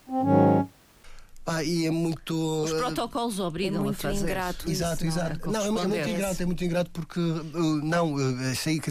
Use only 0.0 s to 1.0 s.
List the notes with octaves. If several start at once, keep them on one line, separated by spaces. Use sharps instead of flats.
C4
G#2 D#3 F#3 C#4